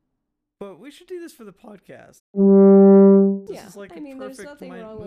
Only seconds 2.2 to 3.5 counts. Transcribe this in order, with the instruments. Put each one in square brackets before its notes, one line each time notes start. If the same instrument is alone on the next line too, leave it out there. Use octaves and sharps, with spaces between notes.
[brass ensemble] G3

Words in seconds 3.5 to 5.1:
This yeah, is like I a mean, there's nothing wrong movie.